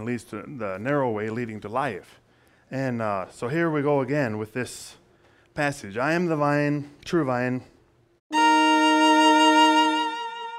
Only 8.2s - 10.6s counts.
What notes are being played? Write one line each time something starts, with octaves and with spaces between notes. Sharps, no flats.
D#4 A#4 A#5